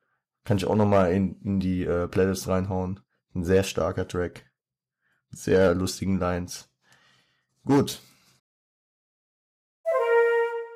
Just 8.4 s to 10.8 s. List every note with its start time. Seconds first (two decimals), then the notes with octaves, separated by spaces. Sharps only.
9.87 E5
9.93 C5
9.99 A#4